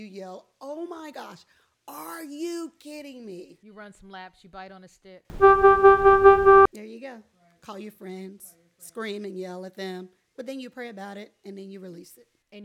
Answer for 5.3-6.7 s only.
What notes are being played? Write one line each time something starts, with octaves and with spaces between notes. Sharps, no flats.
G4
G4
G4
G4
G4
G4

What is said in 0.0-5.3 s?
you yell, Oh my gosh, are you kidding me? You run some laps. You bite on a stick.